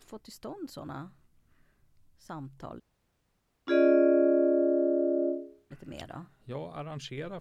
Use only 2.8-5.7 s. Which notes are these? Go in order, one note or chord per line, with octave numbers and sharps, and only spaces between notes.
C#4 F4 G#4 D5 D#5